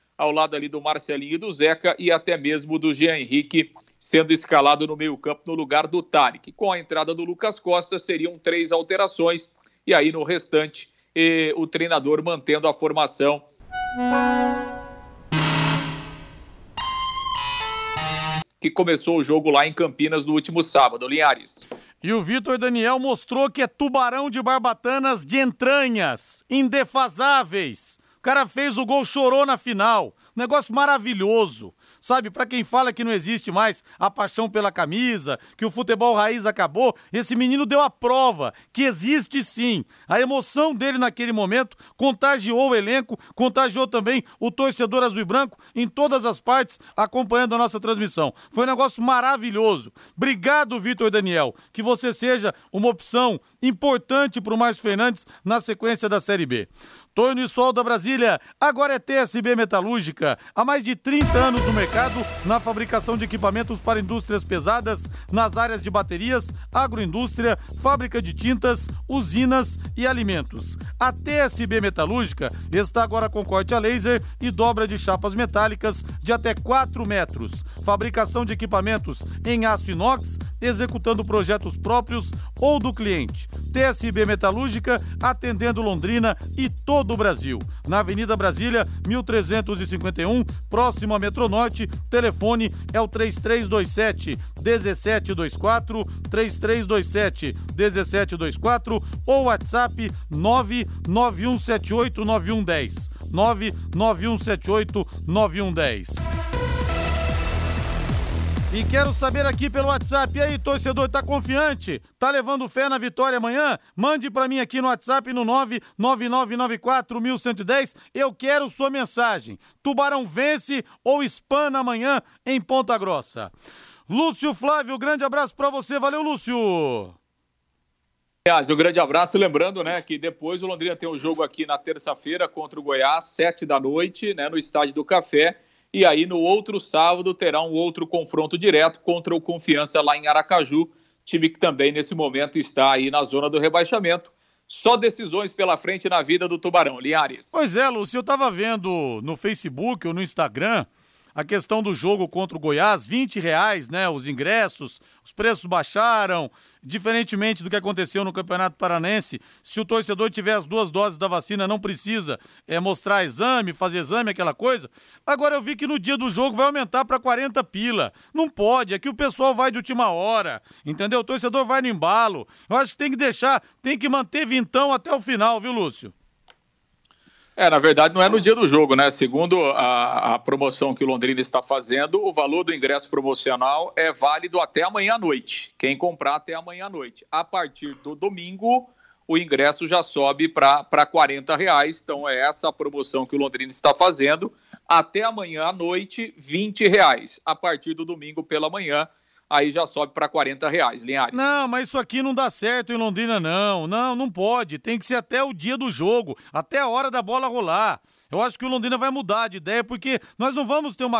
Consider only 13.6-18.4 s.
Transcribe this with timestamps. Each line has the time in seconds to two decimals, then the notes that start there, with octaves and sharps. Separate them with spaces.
13.71 F#5
13.93 B3
14.11 C#4 B4 C#5
15.33 D#3 C#4
16.78 A#5 C6
17.36 C#5 B5
17.60 A4
17.97 D#3